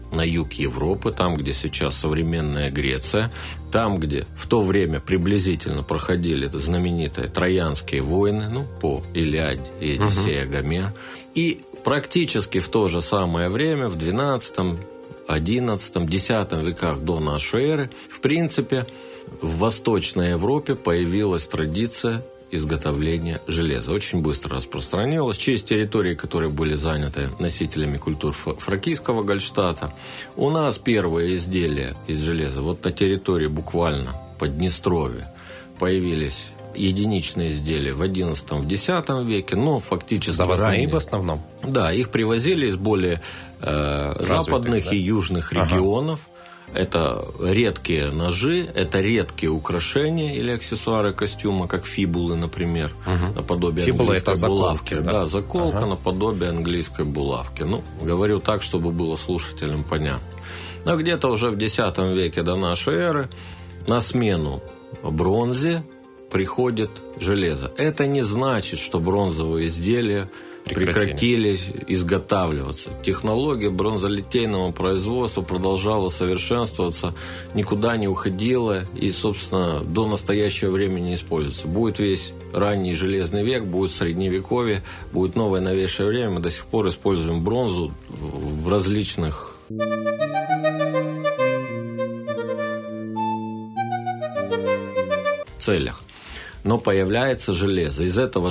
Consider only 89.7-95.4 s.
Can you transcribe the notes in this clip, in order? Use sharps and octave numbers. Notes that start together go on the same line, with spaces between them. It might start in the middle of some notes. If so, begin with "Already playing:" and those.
Already playing: A2
D5
D5
D5
D3 D#5
G5
D#3 F#5
D#5
D5
C5
D5
C3 C5
A#2
C5
A2 D5
A#4
C5
D5
A2
A5
A#2 G5
F#5
F#5
D#5
G2 D5
A#4
C5
F#2 C5
D5
D5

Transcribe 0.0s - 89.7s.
на юг Европы, там, где сейчас современная Греция, там, где в то время приблизительно проходили знаменитые Троянские войны, ну, по Илиаде и Одиссея угу. Гомер. И практически в то же самое время, в 12 XI-X веках до нашей эры, в принципе, в Восточной Европе появилась традиция изготовления железа. Очень быстро распространилась через территории, которые были заняты носителями культур фракийского Гольштата. У нас первые изделия из железа вот на территории буквально Поднестровья появились единичные изделия в XI, в X веке, но фактически Завозные ранее. в основном? Да, их привозили из более э, западных да? и южных регионов. Ага. Это редкие ножи, это редкие украшения или аксессуары костюма, как фибулы, например, угу. наподобие Фибула английской это булавки. да? да, заколка ага. наподобие английской булавки. Ну, говорю так, чтобы было слушателям понятно. Но где-то уже в X веке до нашей эры на смену бронзе приходит железо. Это не значит, что бронзовые изделия прекратили изготавливаться. Технология бронзолитейного производства продолжала совершенствоваться, никуда не уходила и, собственно, до настоящего времени используется. Будет весь ранний железный век, будет средневековье, будет новое новейшее время. Мы до сих пор используем бронзу в различных